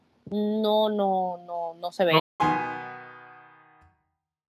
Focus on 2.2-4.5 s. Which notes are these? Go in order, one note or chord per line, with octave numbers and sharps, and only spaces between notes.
B2 D#3 B3 G#5 C6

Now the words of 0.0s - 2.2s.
no, no, no, no se veía.